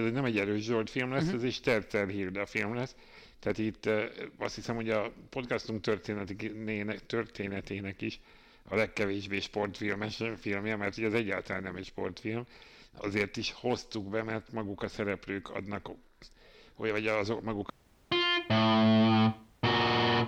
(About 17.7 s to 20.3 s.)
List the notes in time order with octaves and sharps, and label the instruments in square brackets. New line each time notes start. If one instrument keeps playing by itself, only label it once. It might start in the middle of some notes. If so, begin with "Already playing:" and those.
[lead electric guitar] F4
A2
A#2 F#4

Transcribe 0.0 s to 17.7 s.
ez nem egy erős Zsolt film lesz, uh-huh. ez egy Sterter Hilda film lesz. Tehát itt azt hiszem, hogy a podcastunk történetének, történetének is a legkevésbé sportfilmes filmje, mert ugye ez egyáltalán nem egy sportfilm. Azért is hoztuk be, mert maguk a szereplők adnak olyan, vagy azok maguk